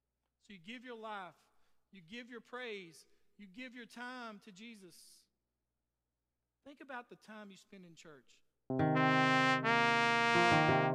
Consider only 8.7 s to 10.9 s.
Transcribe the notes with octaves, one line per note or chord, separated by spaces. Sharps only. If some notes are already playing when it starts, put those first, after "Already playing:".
Already playing: C3
D#3
C4
A#3
F3
D#3
C3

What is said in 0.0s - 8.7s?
So you give your life, you give your praise, you give your time to Jesus. Think about the time you spend in church.